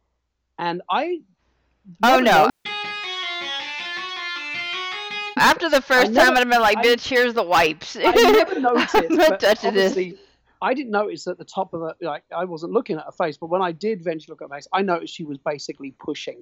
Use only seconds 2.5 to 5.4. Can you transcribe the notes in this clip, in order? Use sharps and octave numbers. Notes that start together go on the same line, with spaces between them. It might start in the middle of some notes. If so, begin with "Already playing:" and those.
G#4
G#4
F#4
F4
C#4
D4
F4
F#4
F4
D4
F4
F#4
G#4
G#4